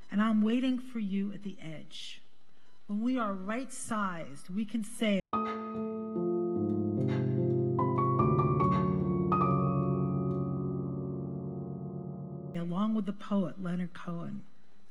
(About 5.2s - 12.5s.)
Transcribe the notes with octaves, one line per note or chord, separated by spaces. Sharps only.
A3 D#6
A3
F3
G#2
C3
F3
C3 B5
C#6
D2 D6
D6
F#2 C#6
F3
D#6
C#3 D6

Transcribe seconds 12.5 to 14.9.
along with the poet Leonard Cohen,